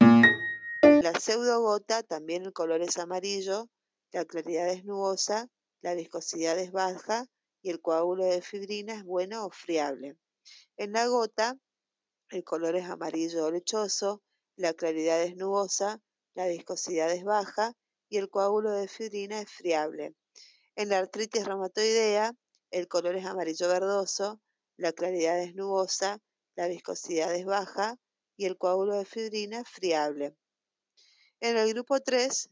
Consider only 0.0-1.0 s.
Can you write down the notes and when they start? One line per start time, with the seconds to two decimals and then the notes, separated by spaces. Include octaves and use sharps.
0.01 A#2
0.23 A#6
0.83 D4